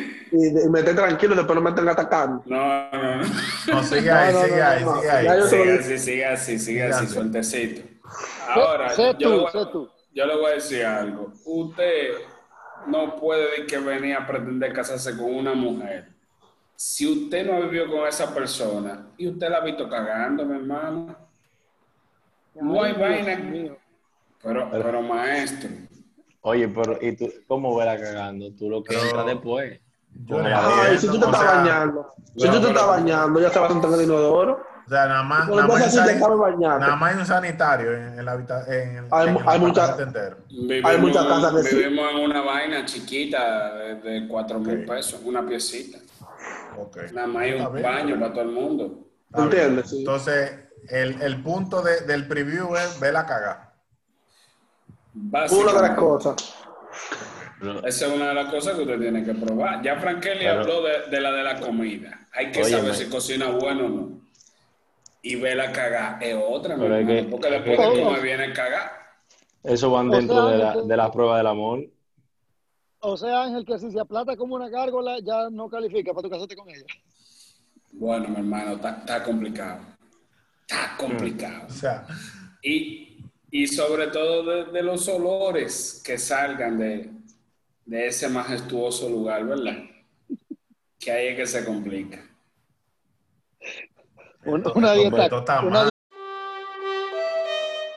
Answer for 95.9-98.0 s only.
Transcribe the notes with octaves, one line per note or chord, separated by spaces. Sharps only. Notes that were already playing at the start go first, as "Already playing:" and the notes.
G4
G4
E5
D#5